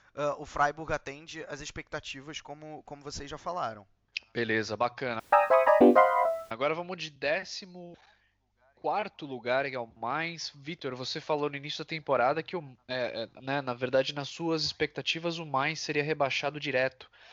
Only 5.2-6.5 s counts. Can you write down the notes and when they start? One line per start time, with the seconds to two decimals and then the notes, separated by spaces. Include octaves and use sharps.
5.32 D5 G5 G#5 A#5 D#6 E6
5.50 C5 E5 G#5 B5 C#6 D#6
5.66 D5 D#5 G#5 A#5 B5
5.81 B3 D4 F4 G4
5.95 C5 D#5 F5 F#5 B5 C6
6.25 E5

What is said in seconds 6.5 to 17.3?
Agora vamos de décimo quarto lugar, que é o mais. Vitor, você falou no início da temporada que, o, é, é, né, na verdade, nas suas expectativas, o mais seria rebaixado direto